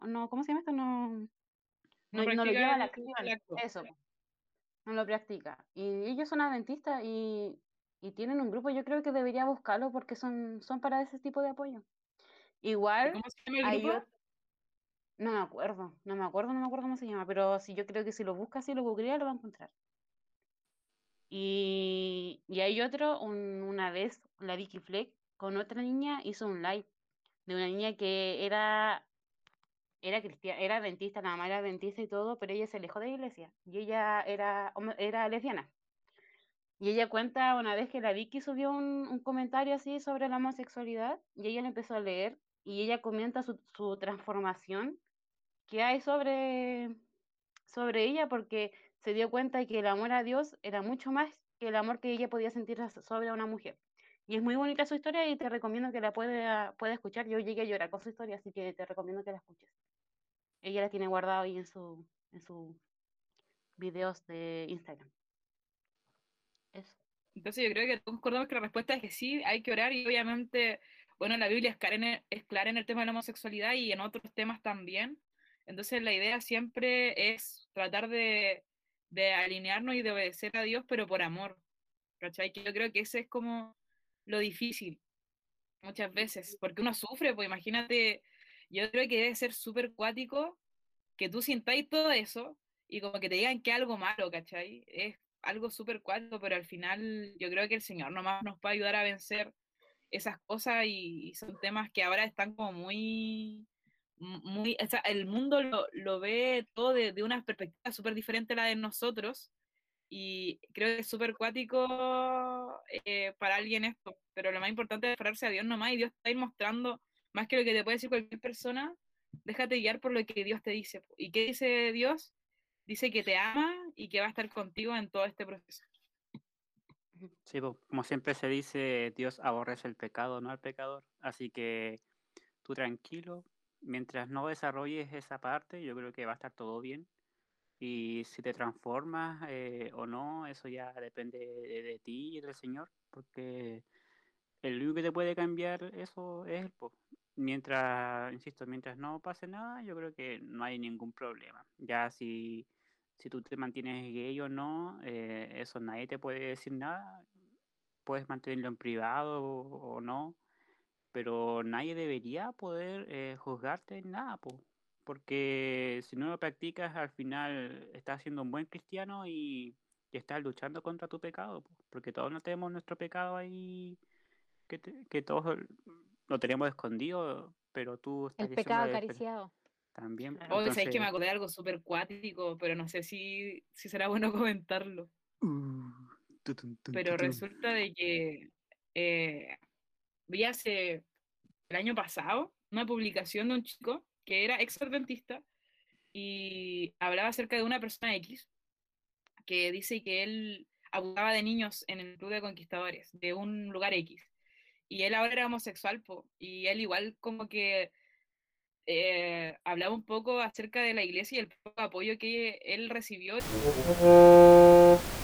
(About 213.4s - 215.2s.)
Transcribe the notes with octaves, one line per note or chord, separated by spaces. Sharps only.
A2
D3
C3
F3
F3